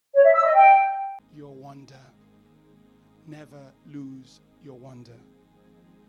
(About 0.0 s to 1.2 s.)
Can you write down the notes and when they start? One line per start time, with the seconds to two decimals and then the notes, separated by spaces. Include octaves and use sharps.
0.13 C#5
0.23 E5
0.33 E6
0.44 D#5
0.54 G5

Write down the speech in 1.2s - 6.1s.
your wonder. Never lose your wonder.